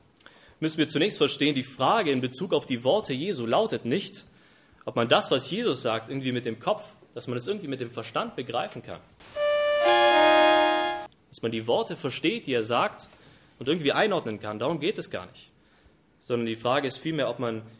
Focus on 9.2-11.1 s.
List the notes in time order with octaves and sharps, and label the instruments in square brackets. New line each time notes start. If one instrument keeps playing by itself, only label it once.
[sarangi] D5
[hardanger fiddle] F4 G#5
[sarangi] D#4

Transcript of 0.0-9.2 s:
müssen wir zunächst verstehen, die Frage in Bezug auf die Worte Jesu lautet nicht, ob man das, was Jesus sagt, irgendwie mit dem Kopf dass man es irgendwie mit dem Verstand begreifen kann,